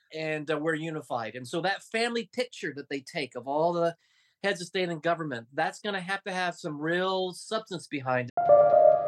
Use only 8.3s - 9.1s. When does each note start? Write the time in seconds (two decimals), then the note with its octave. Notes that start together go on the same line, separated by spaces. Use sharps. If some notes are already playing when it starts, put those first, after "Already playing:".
8.37 F5
8.49 D5
8.61 F5
8.73 D#5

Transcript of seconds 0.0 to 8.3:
and uh, we're unified. And so that family picture that they take of all the heads of state and government, that's going to have to have some real substance behind